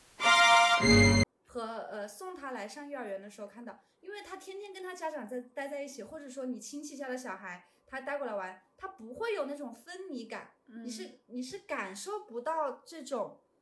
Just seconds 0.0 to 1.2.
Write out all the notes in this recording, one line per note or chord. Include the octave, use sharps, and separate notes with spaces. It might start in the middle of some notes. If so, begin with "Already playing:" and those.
F5 A#5 C6 D6
G1 A#2 C#3 C7